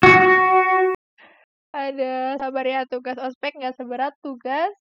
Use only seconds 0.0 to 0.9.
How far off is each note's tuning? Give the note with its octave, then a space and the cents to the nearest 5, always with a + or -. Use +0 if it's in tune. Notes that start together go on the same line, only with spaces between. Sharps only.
F#4 +10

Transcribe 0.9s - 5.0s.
Ada, sabar ya, tugas ospek nggak seberat tugas